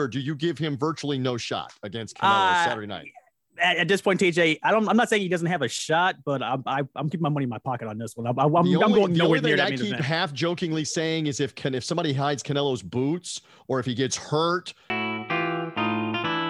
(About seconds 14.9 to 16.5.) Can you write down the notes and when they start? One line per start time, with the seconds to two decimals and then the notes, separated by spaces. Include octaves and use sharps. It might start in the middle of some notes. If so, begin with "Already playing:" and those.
Already playing: A2 E4 F#4
15.30 E3 F4 G4
15.76 A2 D#4 F4
16.14 F4
16.24 E3 D4 E4